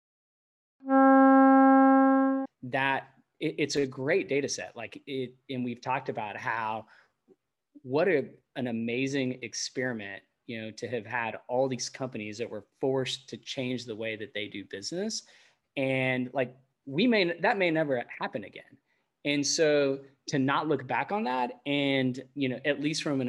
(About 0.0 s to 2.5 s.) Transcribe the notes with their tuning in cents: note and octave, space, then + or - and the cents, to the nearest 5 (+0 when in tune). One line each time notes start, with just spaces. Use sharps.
C4 +45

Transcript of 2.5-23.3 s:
that it, it's a great data set. Like it, and we've talked about how what a, an amazing experiment, you know, to have had all these companies that were forced to change the way that they do business. And like we may, that may never happen again. And so to not look back on that and, you know, at least from an